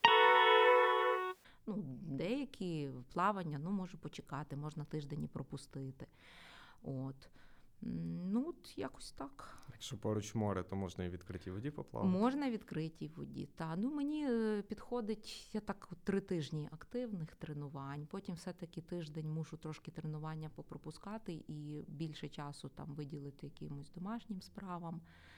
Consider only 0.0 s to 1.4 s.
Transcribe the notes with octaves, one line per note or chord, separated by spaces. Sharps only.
F#4 A4 B4 A#5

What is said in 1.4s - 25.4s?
Ну, деякі плавання ну, може почекати, можна тиждень і пропустити. От. Ну, от якось так. Якщо поруч море, то можна і в відкритій воді поплавати. Можна в відкритій воді. Та ну мені е, підходить я так три тижні активних тренувань. Потім все-таки тиждень мушу трошки тренування попропускати і більше часу там виділити якимось домашнім справам.